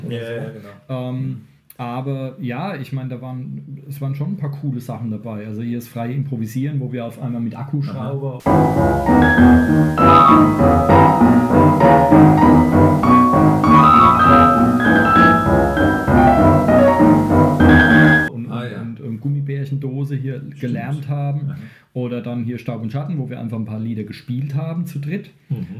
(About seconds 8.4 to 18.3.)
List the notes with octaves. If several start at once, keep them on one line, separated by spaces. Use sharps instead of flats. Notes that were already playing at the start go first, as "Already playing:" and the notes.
G#1 G#2 E3 B5
C#2 C#3 E3
E1 E2 D#3 A#5
G#6
E1 E2 B2 G6
D#2 D#3
G1 G2 E3 E6
D#6
C#6
A#1 G#2 D#3 B5
E1 E2 C#3
G#1 G2 E3 A#5
B1 A#2
G1 G2 D#3
D#2 C#3 E3 A#5
G#1 G#2 D#3
A#5
E1 E2 D#3 B5
G1 G2 D#3
B1 B2 C#6
G#1 G#2 D#3
D#2 D#3 C#6
B5
D#6
E6
A#1 A#2 C#6
B5
D#6
G6
E1 E2 C#3 E6
B1 A#2
G#6
A#1 G#2 E3 G6
G6
E6
A#1 G#2 E3 G#6
C#2 C#3 E3
G#1 G2 D#3 G6
C#2 B2
G5
E5
G1 G2 D#3
B1 B2 D#5
C#5
A#5
A#1 G#2 D#3
G1 G2 D#3
E1 E2 D#3 G6
G#6
G6
D#2 D#3 G#6
G#6